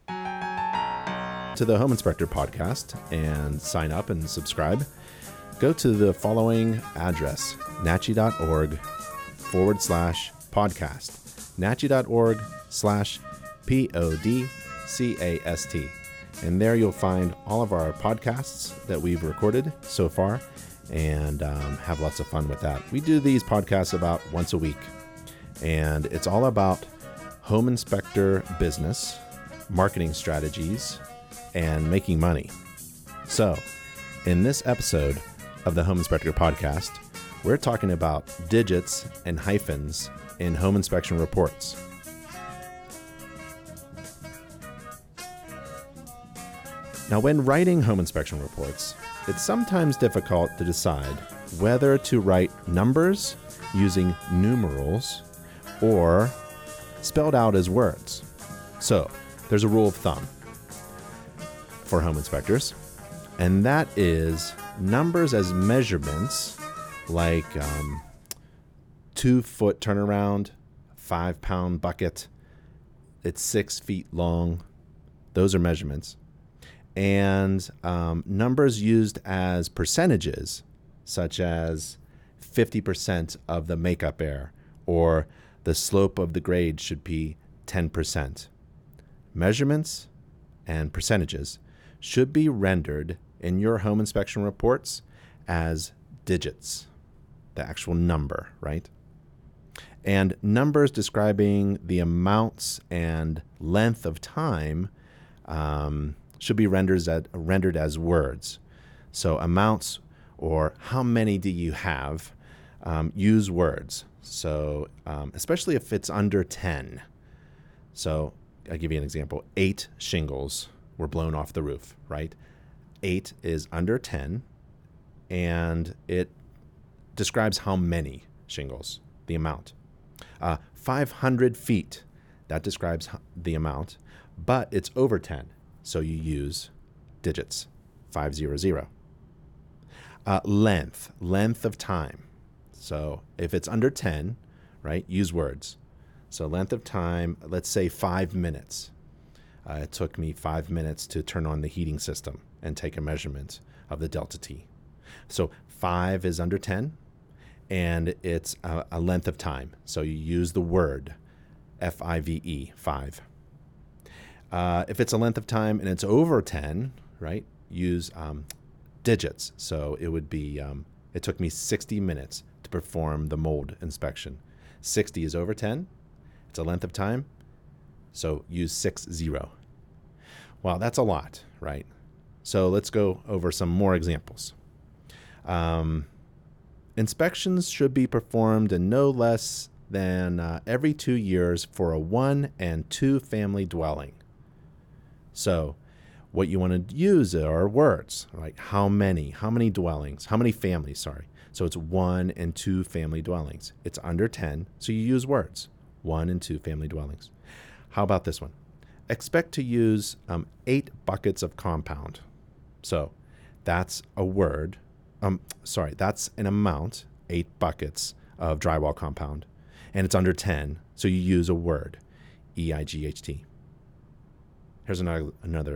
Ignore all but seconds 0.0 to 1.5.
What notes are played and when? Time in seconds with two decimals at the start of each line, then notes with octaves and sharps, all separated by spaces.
0.08 F#3 G#5
0.25 G5
0.42 F#3 G#5
0.57 A5
0.73 B1 A#5
1.07 B1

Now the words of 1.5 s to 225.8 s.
to the Home Inspector podcast and sign up and subscribe, go to the following address, nachi.org forward slash podcast. nachi.org slash P O D C A S T. And there you'll find all of our podcasts that we've recorded so far and um, have lots of fun with that. We do these podcasts about once a week, and it's all about home inspector business, marketing strategies, and making money. So, in this episode of the Home Inspector podcast, we're talking about digits and hyphens in home inspection reports. Now, when writing home inspection reports, it's sometimes difficult to decide whether to write numbers using numerals or spelled out as words. So, there's a rule of thumb for home inspectors, and that is numbers as measurements like um, two foot turnaround, five pound bucket, it's six feet long. Those are measurements and um, numbers used as percentages, such as 50% of the makeup air or the slope of the grade should be 10%. Measurements and percentages should be rendered in your home inspection reports as digits, the actual number, right? And numbers describing the amounts and length of time um, should be rendered as, rendered as words. So amounts or how many do you have um, use words. So um, especially if it's under 10. So I'll give you an example. Eight shingles were blown off the roof, right? Eight is under 10 and it describes how many shingles, the amount. Uh, 500 feet, that describes the amount, but it's over 10 so you use digits 500. Uh, length, length of time. So if it's under 10, right, use words. So length of time, let's say five minutes. Uh, it took me five minutes to turn on the heating system and take a measurement of the delta T. So five is under 10, and it's a, a length of time. So you use the word F I V E, five. Uh, if it's a length of time and it's over 10, right, use um, digits. So it would be, um, it took me 60 minutes to perform the mold inspection. 60 is over 10, it's a length of time, so use 6 0. Well, that's a lot, right? So let's go over some more examples. Um, inspections should be performed in no less than uh, every two years for a one and two family dwelling. So, what you want to use are words, right? How many? How many dwellings? How many families? Sorry. So it's one and two family dwellings. It's under 10, so you use words one and two family dwellings. How about this one? Expect to use um, eight buckets of compound. So that's a word. Um, sorry, that's an amount, eight buckets of drywall compound. And it's under 10, so you use a word, E I G H T. Here's another, another